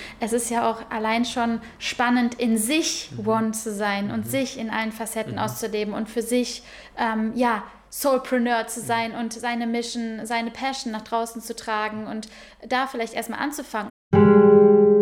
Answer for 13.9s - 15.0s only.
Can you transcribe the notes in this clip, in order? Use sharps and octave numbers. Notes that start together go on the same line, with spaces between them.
G3 G#3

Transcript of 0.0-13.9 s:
es ist ja auch allein schon spannend, in sich mhm. One zu sein und mhm. sich in allen Facetten mhm. auszuleben und für sich, ähm, ja, Soulpreneur zu sein und seine Mission, seine Passion nach draußen zu tragen und da vielleicht erstmal anzufangen.